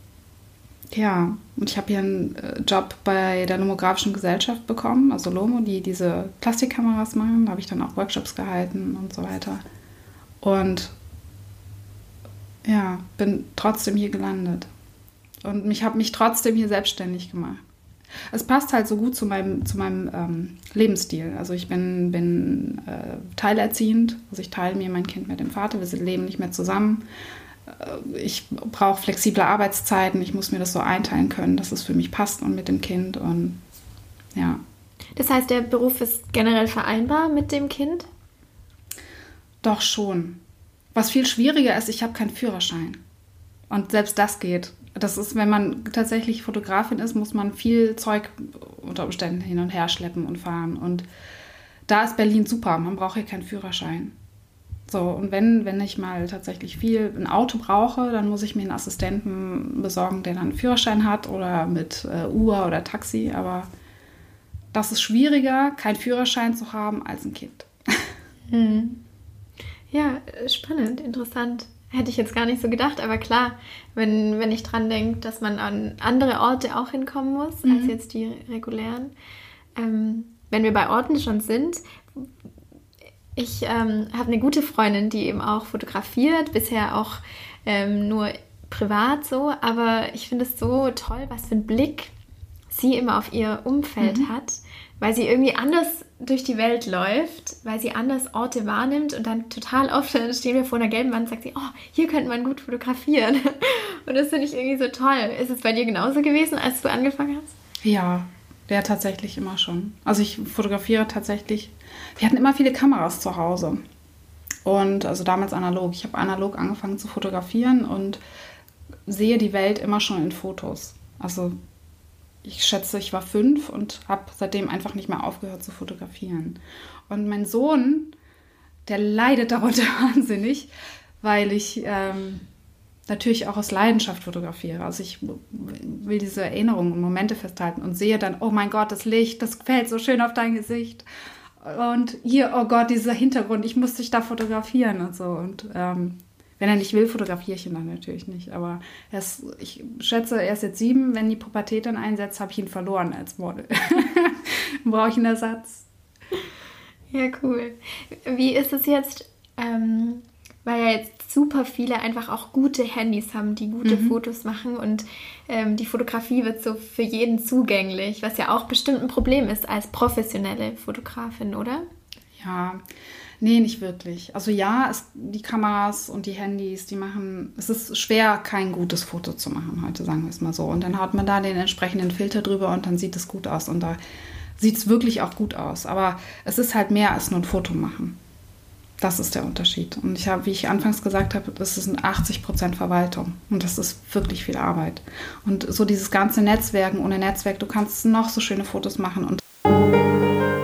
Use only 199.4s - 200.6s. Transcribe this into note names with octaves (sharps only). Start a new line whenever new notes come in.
G2 D3 G#3 G#4
A#4
A#4
C5